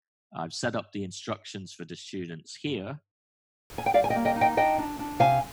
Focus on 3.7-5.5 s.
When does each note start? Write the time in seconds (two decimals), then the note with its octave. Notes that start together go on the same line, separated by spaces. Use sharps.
3.78 G#5
3.86 G5
3.94 G3 D5 F5
4.04 G#5
4.10 D#5 G5
4.15 A#3
4.25 D#5 G5
4.36 D#4
4.41 D#5 G5
4.57 D4 D#5 G5
4.78 D4
4.99 D4
5.20 C3 F5 G#5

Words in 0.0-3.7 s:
I've set up the instructions for the students here,